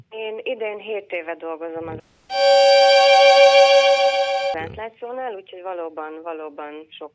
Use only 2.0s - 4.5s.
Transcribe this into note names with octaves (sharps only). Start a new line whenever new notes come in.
C#5 G5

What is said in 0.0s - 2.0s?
Én idén 7 éve dolgozom az